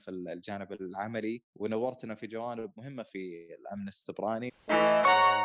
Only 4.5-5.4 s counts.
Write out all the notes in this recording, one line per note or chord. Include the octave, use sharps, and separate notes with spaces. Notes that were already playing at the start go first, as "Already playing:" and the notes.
E3 A3 D#5
G#2 C#5 F#5 A#5 C#6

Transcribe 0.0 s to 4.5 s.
في الجانب العملي ونورتنا في جوانب مهمة في الأمن السبراني